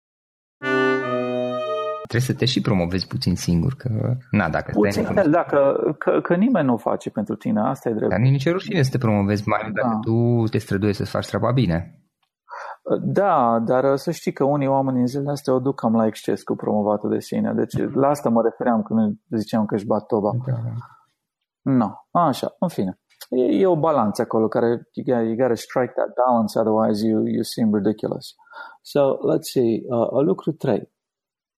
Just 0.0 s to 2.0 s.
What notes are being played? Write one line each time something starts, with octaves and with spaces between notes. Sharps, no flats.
C3 D4
B2 D#5
A4